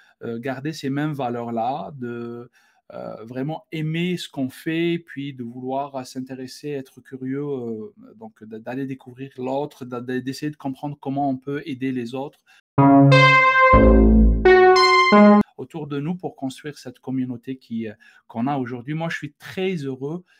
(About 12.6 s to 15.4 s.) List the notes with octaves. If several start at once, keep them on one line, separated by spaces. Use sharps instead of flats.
C#3
C5
A1
F#4
C6
G#3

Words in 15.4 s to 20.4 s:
autour de nous pour construire cette communauté qui euh, qu'on a aujourd'hui. Moi, je suis très heureux,